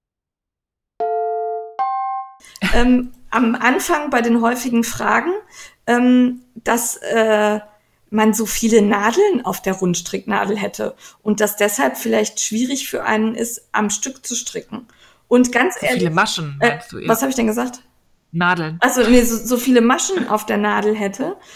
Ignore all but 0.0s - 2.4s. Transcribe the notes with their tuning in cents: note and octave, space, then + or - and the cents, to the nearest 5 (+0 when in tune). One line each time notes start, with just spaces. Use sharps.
A4 +0 F5 +0
G5 -10 C6 +30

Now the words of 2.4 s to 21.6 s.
ähm, am Anfang bei den häufigen Fragen, ähm, dass äh, man so viele Nadeln auf der Rundstricknadel hätte und dass deshalb vielleicht schwierig für einen ist, am Stück zu stricken. Und ganz So ehrlich, viele Maschen, äh, was habe ich denn gesagt? Nadeln. Also nee, so, so viele Maschen auf der Nadel hätte